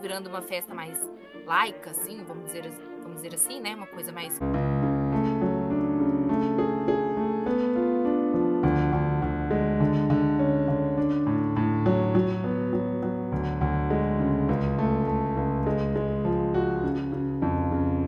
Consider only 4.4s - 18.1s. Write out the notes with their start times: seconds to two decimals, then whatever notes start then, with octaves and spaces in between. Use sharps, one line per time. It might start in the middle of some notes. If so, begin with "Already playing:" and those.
Already playing: C#2 C#3
4.54 C#2
4.83 C#3
5.12 A3
5.41 F#3
5.70 D4
6.00 C#3
6.29 A3
6.58 G#4
6.88 G#4
7.17 A3
7.46 B3
7.76 F4
8.05 D4
8.34 F3
8.63 D2
8.93 D2
9.22 D2
9.51 G#3
9.80 D3
10.10 D3
10.39 C#4
10.68 D3
10.98 D4
11.27 A2
11.56 A2
11.86 F#3
12.15 F#3
12.44 B3
12.73 F#3
13.03 F#3
13.32 D2
13.61 D2
13.90 G#3
14.19 C#3
14.49 C#2
14.78 A3
15.07 A3
15.37 C#2
15.67 G#3
15.96 G#3
16.25 F3
16.54 F#4
16.83 C#3
17.12 C#3
17.42 F2
17.71 C#3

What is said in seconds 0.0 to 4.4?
virando uma festa mais laica, assim, vamos dizer, vamos dizer assim, né? Uma coisa mais